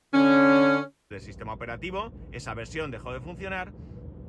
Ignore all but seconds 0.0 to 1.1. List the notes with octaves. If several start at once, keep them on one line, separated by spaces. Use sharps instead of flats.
D3 C#4